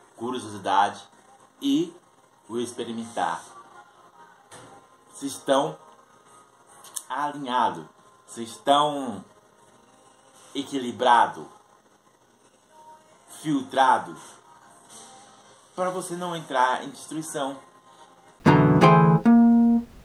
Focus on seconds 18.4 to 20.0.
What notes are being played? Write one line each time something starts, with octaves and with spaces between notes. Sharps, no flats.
F#2 B2 D3 E3 A#5
D2 E3 E4 G#4 C5 G5
A#3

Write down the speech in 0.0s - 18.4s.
curiosidade e o experimentar. Se estão alinhados, se estão equilibrados, filtrados, para você não entrar em destruição